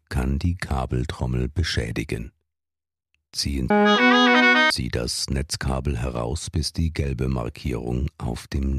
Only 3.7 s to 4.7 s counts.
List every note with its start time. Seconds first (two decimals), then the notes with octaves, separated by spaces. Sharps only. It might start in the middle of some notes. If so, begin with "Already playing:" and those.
Already playing: G#3
3.85 G#4
3.99 B3 F#4
4.13 G#4
4.27 F#4
4.34 D#4
4.41 F#4
4.55 D#4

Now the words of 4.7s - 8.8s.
Sie das Netzkabel heraus, bis die gelbe Markierung auf dem